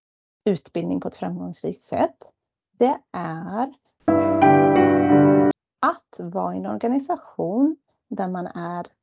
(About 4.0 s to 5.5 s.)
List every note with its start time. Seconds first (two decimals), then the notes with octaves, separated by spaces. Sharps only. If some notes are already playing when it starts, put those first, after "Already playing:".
4.08 G2 E4 E5
4.42 D3 G3 G4 G5
4.75 G2 F#4 F#5
5.10 D3 G3